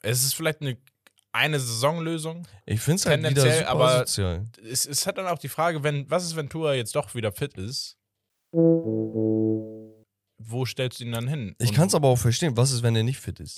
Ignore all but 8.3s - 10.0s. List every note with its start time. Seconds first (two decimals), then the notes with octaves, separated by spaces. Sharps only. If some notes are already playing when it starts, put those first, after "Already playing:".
8.55 E3
8.85 A2
9.14 A2